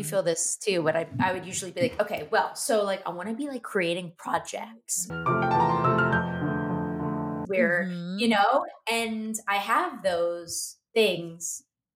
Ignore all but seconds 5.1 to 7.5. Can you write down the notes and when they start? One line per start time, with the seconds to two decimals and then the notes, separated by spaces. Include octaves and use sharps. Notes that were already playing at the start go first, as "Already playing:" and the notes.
Already playing: E2 F6
5.26 C3 F3 A3 D6
5.42 G5
5.51 E2 A5
5.60 A#5
5.69 C6
5.84 C3 F3 A3 E6
5.98 F6
6.12 F2 G6
6.41 D3 A3
6.70 F2
6.99 D3 A3